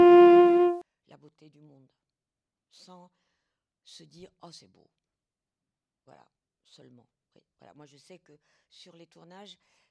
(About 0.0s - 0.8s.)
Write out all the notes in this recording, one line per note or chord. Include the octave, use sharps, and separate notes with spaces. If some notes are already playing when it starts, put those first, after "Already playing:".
Already playing: F4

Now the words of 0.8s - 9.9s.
la beauté du monde, sans se dire oh c'est beau voilà seulement voilà moi je sais que sur les tournages